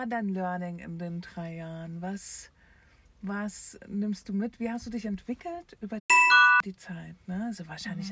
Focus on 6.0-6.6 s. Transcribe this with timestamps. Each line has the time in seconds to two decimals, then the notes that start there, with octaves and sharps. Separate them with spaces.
6.10 B5 B6 E7
6.30 D6 F#6